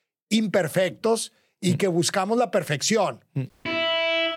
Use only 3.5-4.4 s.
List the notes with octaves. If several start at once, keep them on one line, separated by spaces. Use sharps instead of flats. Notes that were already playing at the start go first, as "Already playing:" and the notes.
E4